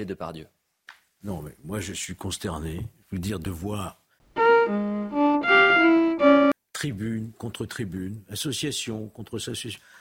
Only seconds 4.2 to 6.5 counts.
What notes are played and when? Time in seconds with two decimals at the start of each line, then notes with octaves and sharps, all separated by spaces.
4.37 A#4
4.71 G#3
5.14 D4
5.45 G4 F5
5.80 E4
6.21 C#4 D5